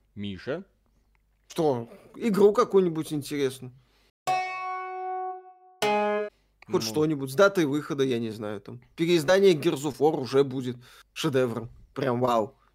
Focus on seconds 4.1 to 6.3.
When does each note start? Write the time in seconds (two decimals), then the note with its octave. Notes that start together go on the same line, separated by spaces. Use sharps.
4.27 F#4
5.82 G#3